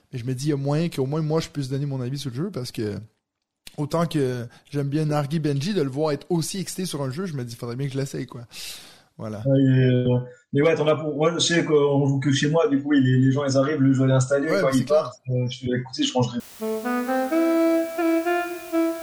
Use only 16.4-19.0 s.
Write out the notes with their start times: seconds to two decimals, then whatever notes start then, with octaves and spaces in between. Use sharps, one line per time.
16.61 A3
16.84 B3
17.08 C4
17.31 E4
17.98 F4
18.02 E4
18.26 F4
18.73 E4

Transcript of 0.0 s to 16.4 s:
Mais je me dis, il y a moyen qu'au moins moi, je puisse donner mon avis sur le jeu parce que autant que j'aime bien narguer Benji, de le voir être aussi excité sur un jeu, je me dis, faudrait bien que je l'essaye, quoi. Voilà. Et, euh, mais ouais, t'en as pour. Moi, je sais qu'on joue que chez moi, du coup, les, les gens, ils arrivent, le jeu est installé, Ouais, quand c'est ils partent, euh, je fais écoutez, je rangerai